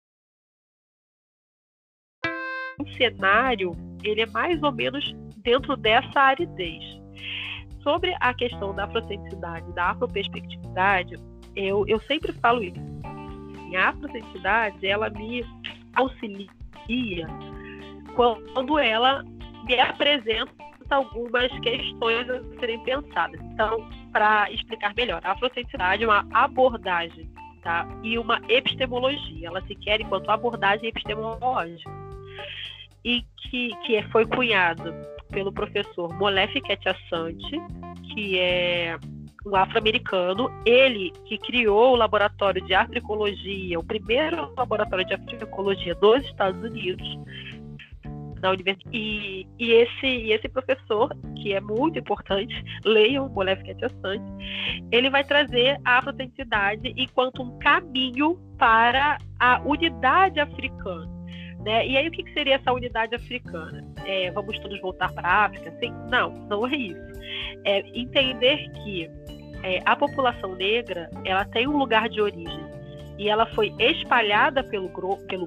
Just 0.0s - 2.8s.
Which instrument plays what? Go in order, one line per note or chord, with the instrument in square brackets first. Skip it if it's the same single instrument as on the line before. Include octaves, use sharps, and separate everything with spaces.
[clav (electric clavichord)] E4 [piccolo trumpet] C5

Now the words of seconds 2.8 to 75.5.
o cenário ele é mais ou menos dentro dessa aridez. Sobre a questão da afrocentricidade, da afroperspectividade, eu, eu sempre falo isso a afrodescendade, ela me auxilia quando ela me apresenta algumas questões a serem pensadas. Então, para explicar melhor, a afrodescendade é uma abordagem tá? e uma epistemologia. Ela se quer enquanto abordagem epistemológica. E que, que foi cunhado pelo professor Molef Ketiassante, que é um afro-americano, ele que criou o laboratório de africologia, o primeiro laboratório de africologia dos Estados Unidos, da universidade. E, e, esse, e esse professor, que é muito importante, leiam o Molef Ketiassante, ele vai trazer a afrodescendade enquanto um caminho para a unidade africana. Né? E aí, o que, seria essa unidade africana? É, vamos todos voltar para a África? Não, não é isso. É entender que é, a população negra ela tem um lugar de origem e ela foi espalhada pelo, pelo